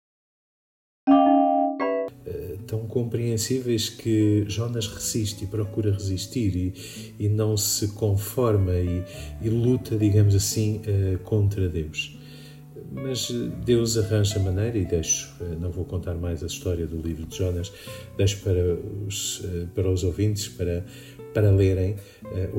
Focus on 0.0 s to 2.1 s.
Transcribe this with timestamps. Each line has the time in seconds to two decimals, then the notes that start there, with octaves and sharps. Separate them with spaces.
1.07 C#4 D#5 F5 G5 D6
1.26 D#4
1.80 G4 B4 D5 E5 B5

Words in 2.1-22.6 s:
eh, tão compreensíveis que Jonas resiste e procura resistir e, e não se conforma e, e, luta, digamos assim, eh, contra Deus. Mas Deus arranja maneira e deixo, eh, não vou contar mais a história do livro de Jonas, deixo para os, para os ouvintes, para, para lerem o